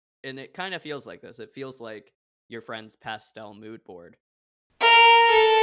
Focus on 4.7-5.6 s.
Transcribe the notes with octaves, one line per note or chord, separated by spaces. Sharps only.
A#4
A4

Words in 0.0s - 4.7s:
and it kind of feels like this. It feels like your friend's pastel mood board.